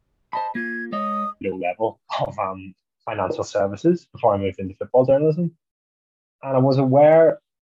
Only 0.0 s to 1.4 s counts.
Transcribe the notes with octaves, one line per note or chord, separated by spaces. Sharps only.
C5 D#5 A5 B5
A#3 F4 G#6
G#3 C#5 D#5 D#6